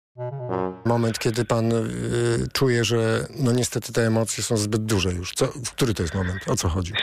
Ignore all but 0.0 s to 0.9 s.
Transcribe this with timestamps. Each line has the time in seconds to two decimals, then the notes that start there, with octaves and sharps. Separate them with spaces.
0.18 B2
0.31 C#3
0.40 B2
0.49 F#2 A#2